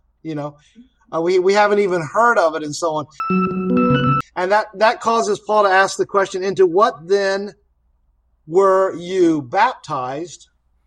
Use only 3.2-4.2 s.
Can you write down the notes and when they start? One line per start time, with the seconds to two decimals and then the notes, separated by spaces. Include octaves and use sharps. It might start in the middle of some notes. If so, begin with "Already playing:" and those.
Already playing: E6
3.30 F#3
3.51 F#3
3.70 B3
3.77 E6
3.90 C#3 F#6
4.04 E6